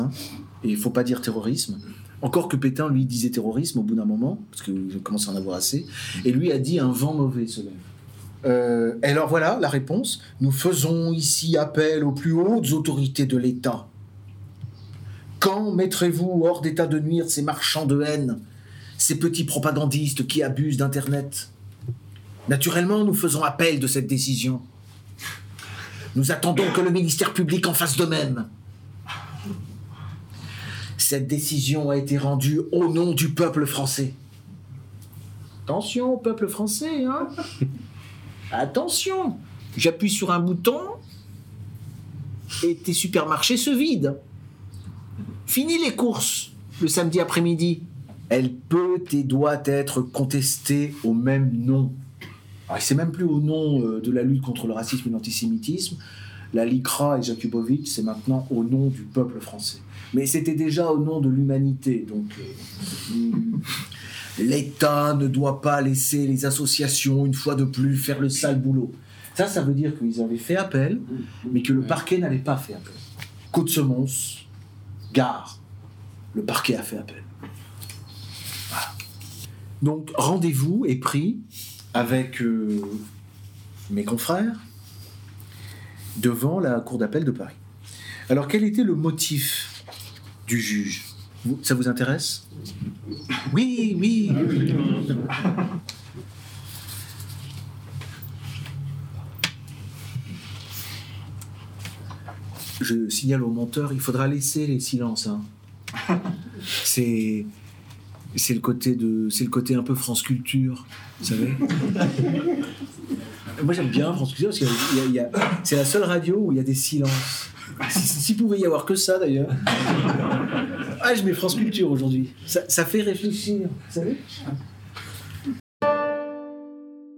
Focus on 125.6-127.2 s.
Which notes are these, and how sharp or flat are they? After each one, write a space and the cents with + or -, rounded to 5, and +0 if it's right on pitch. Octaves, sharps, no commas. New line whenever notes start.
B3 +0 D4 +0 D5 +0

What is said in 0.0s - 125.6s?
hein, et il faut pas dire terrorisme. Encore que Pétain, lui, disait terrorisme au bout d'un moment, parce qu'il commence à en avoir assez, et lui a dit un vent mauvais se lève. Euh, et alors voilà la réponse. Nous faisons ici appel aux plus hautes autorités de l'État. Quand mettrez-vous hors d'état de nuire ces marchands de haine, ces petits propagandistes qui abusent d'Internet? Naturellement, nous faisons appel de cette décision. Nous attendons que le ministère public en fasse de même. Cette décision a été rendue au nom du peuple français. Attention au peuple français, hein? Attention J'appuie sur un bouton et tes supermarchés se vident. Fini les courses le samedi après-midi. Elle peut et doit être contestée au même nom. C'est même plus au nom euh, de la lutte contre le racisme et l'antisémitisme. La LICRA et Jakubowicz, c'est maintenant au nom du peuple français. Mais c'était déjà au nom de l'humanité. Donc, euh, l'État ne doit pas laisser les associations, une fois de plus, faire le sale boulot. Ça, ça veut dire qu'ils avaient fait appel, mais que le parquet n'avait pas fait appel. Côte-Semonce, gare, le parquet a fait appel. Voilà. Donc, rendez-vous est pris avec euh, mes confrères devant la Cour d'appel de Paris. Alors, quel était le motif du juge? Ça vous intéresse? Oui, oui. Je signale au monteur, il faudra laisser les silences. hein. C'est c'est le côté de c'est le côté un peu France Culture, vous savez. Moi j'aime bien France Culture parce que c'est la seule radio où il y a des silences. Si- si- S'il pouvait y avoir que ça d'ailleurs. Mets France Culture aujourd'hui. Ça, fait réfléchir, vous savez.